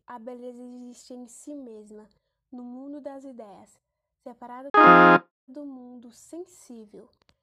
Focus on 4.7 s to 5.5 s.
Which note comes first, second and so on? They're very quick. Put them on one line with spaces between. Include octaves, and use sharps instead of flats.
G#4 D#4 F4 C4 F3